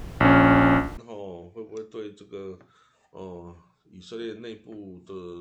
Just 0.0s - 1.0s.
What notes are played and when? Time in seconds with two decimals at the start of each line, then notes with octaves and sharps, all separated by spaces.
0.20 A#1 C#4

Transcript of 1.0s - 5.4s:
哦，会不会对这个哦以色列内部的